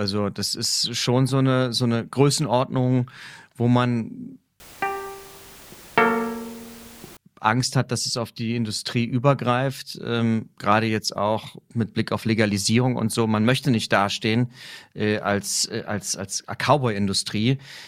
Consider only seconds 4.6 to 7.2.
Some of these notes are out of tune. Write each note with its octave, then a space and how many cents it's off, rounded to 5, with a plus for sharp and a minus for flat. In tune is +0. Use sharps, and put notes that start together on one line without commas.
G4 +0 A#5 -40
F#3 -5 A#3 +0 A4 +25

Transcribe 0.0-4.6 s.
Also das ist schon so eine, so eine Größenordnung, wo man